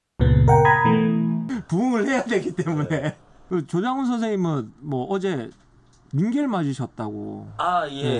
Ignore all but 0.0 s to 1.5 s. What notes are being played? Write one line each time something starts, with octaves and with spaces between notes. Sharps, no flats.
C#2 G2 A#2 C#3 B3
A#4 F#5 G5
A#5 B5 D#6 G#6
B2 E3 A3